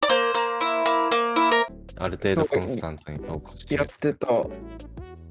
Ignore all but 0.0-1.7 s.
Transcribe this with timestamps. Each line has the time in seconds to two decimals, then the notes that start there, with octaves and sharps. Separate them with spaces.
0.03 D5
0.09 A#3 C5
0.34 A#3
0.61 E4
0.86 A#3
1.11 A#3
1.36 E4
1.52 A#4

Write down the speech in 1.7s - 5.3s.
ある程度コンスタントに投稿してるやっ。てた。